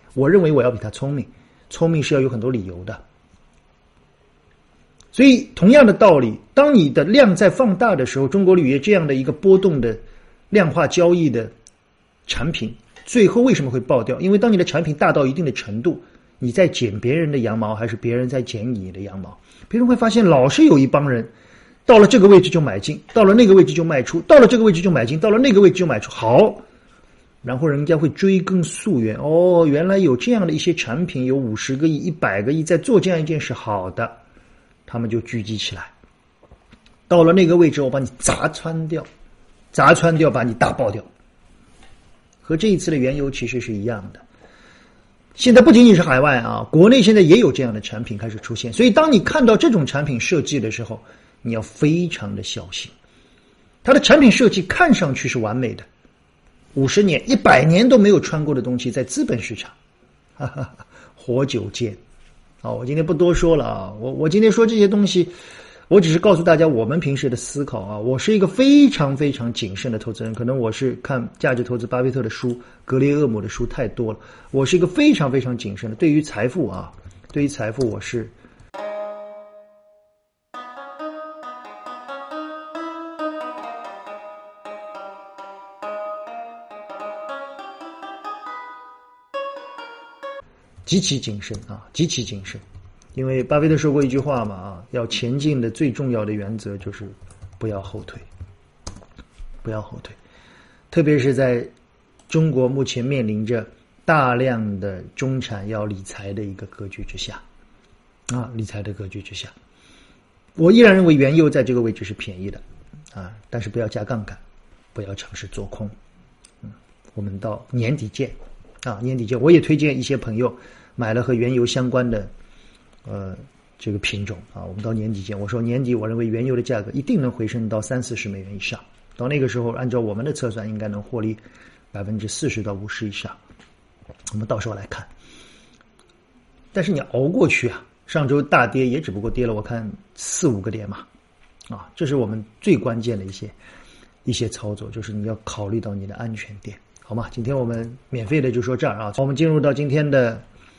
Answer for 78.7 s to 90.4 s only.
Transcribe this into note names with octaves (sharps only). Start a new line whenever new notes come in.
G3
G#3
B3
C#4
D#4
B3
G#3
B3
C#4
D#4
E4
D#4
B3
G#3
A#3
G3
G#3
G#3
G3
G3
G#3
A#3
G#3
G3
G#3
C#4
G4
E4
G4
G#4
B4
C#5
B4
A#4
C#5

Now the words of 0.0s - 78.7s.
我认为我要比他聪明，聪明是要有很多理由的。所以同样的道理，当你的量在放大的时候，中国铝业这样的一个波动的量化交易的产品，最后为什么会爆掉？因为当你的产品大到一定的程度，你在剪别人的羊毛，还是别人在剪你的羊毛？别人会发现，老是有一帮人。到了这个位置就买进，到了那个位置就卖出，到了这个位置就买进，到了那个位置就卖出。好，然后人家会追根溯源，哦，原来有这样的一些产品，有五十个亿、一百个亿在做这样一件事，好的，他们就聚集起来。到了那个位置，我把你砸穿掉，砸穿掉，把你打爆掉。和这一次的原油其实是一样的。现在不仅仅是海外啊，国内现在也有这样的产品开始出现。所以，当你看到这种产品设计的时候，你要非常的小心，它的产品设计看上去是完美的，五十年、一百年都没有穿过的东西，在资本市场，哈哈哈，活久见。好，我今天不多说了啊，我我今天说这些东西，我只是告诉大家我们平时的思考啊。我是一个非常非常谨慎的投资人，可能我是看价值投资巴菲特的书、格雷厄姆的书太多了。我是一个非常非常谨慎的，对于财富啊，对于财富我是